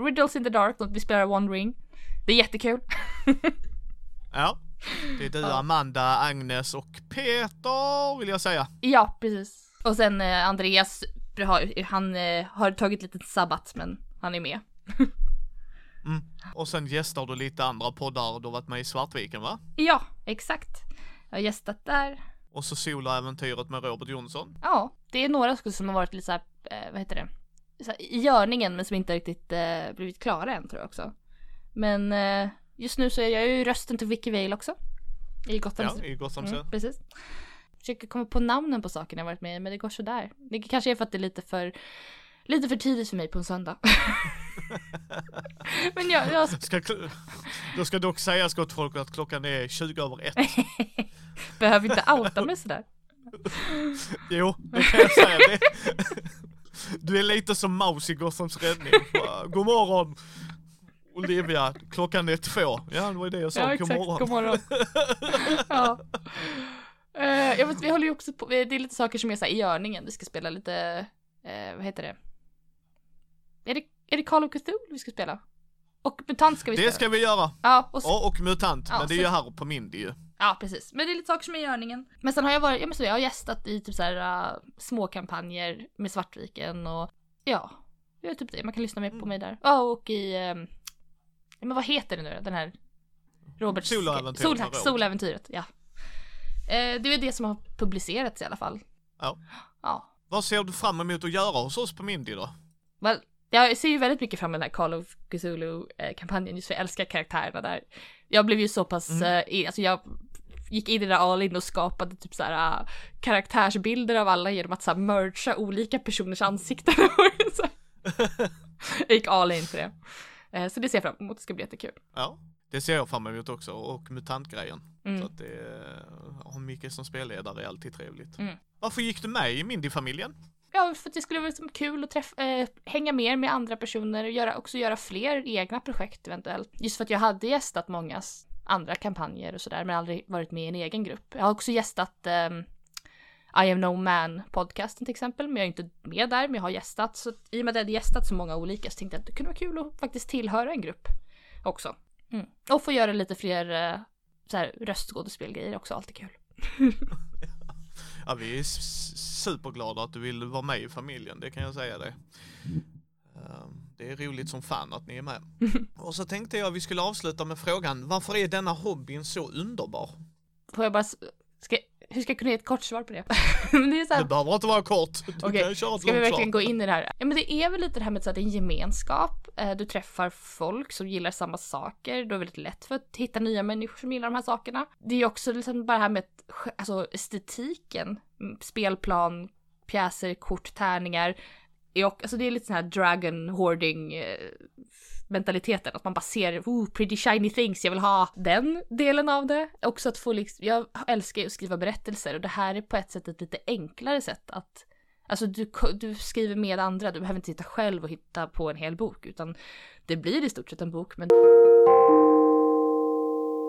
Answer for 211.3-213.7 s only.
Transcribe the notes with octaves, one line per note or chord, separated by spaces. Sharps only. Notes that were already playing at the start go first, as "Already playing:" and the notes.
Already playing: F4 A#4 F5 A#5
A#4
A#4
C5 G5 C6
D#4
D#4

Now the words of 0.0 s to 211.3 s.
Riddles in the Dark, och vi spelar One Ring. Det är jättekul. Ja. Det är du, Amanda, Agnes och Peter vill jag säga. Ja, precis. Och sen eh, Andreas, han eh, har tagit lite sabbat, men han är med. Mm. Och sen gästar du lite andra poddar, du har varit med i Svartviken va? Ja, exakt. Jag har gästat där. Och så soloäventyret med Robert Jonsson. Ja, det är några skulle som har varit lite så här, eh, vad heter det? Så här, I görningen men som inte riktigt eh, blivit klara än tror jag också. Men eh, just nu så är jag ju rösten till Vicky Vale också. I Gotham. Ja, i Gotham Mm, precis. Försöker komma på namnen på sakerna jag varit med i men det går sådär. Det kanske är för att det är lite för Lite för tidigt för mig på en söndag. men jag, jag Ska, då ska dock sägas gott folk att klockan är 20 över ett. behöver inte outa mig sådär. Jo, det kan jag säga. Det. Du är lite som Maus i Gothams räddning. God morgon! Olivia, klockan är två. Ja, det var det jag sa. Ja, God exakt. morgon. God morgon. ja. Eh, jag vet, vi håller ju också på, det är lite saker som är så i görningen. Vi ska spela lite, eh, vad heter det? Är det, är det Call of Cthulhu vi ska spela? Och MUTANT ska vi spela. Det ska vi göra. Ja, och så, Ja, och MUTANT. Ja, Men det är ju här på Mindy ju. Ja, precis. Men det är lite saker som är i görningen. Men sen har jag varit, ja men så jag har gästat i typ så här uh, små kampanjer med Svartviken och ja, det är typ det. Man kan lyssna mer på mig där. Ja, och i, ja, men vad heter det nu? Den här Robert Soloäventyret Sol. Soläventyret, ja. Eh, det är det som har publicerats i alla fall. Ja. Ja. Vad ser du fram emot att göra hos oss på Mindy då? Well, jag ser ju väldigt mycket fram emot den här Call of Cthulhu-kampanjen just för jag älskar karaktärerna där. Jag blev ju så pass, Mm. eh, alltså jag gick in i det där all in och skapade typ såhär uh, karaktärsbilder av alla genom att såhär mergea olika personers ansikten. Så jag gick all in för det. Eh, så det ser jag fram emot, det ska bli jättekul. Ja, det ser jag fram emot också och mutantgrejen. Mm. Så att det, ha Micke som spelledare är alltid trevligt. Mm. Varför gick du med i Mindy-familjen? Ja, för att det skulle vara liksom kul att träffa, eh, hänga mer med andra personer och göra, också göra fler egna projekt eventuellt. Just för att jag hade gästat många s- andra kampanjer och sådär, men aldrig varit med i en egen grupp. Jag har också gästat um, I am no man podcasten till exempel, men jag är inte med där, men jag har gästat. Så i och med att jag hade gästat så många olika så tänkte jag att det kunde vara kul att faktiskt tillhöra en grupp också. Mm. Och få göra lite fler uh, så här, röstskådespelgrejer också, alltid kul. Ja, vi är superglada att du vill vara med i familjen, det kan jag säga dig. Um, det är roligt som fan att ni är med. Och så tänkte jag vi skulle avsluta med frågan, varför är denna hobbyn så underbar? Får jag bara, ska, hur ska jag kunna ge ett kort svar på det? det är så här, Det behöver inte vara kort, du ett Ska vi verkligen svar. gå in i det här? Ja men det är väl lite det här med att det är en gemenskap. Eh, Du träffar folk som gillar samma saker. Då är det väldigt lätt för att hitta nya människor som gillar de här sakerna. Det är också liksom bara det här med alltså estetiken. Mm, Spelplan, pjäser, kort, tärningar. Och, alltså det är lite sån här dragon hoarding eh, mentaliteten, Att man bara ser, oh, pretty shiny things, jag vill ha den delen av det. Också att få liksom, jag älskar ju att skriva berättelser och det här är på ett sätt ett lite enklare sätt att Alltså du, du skriver med andra, du behöver inte sitta själv och hitta på en hel bok, utan det blir i stort sett en bok, men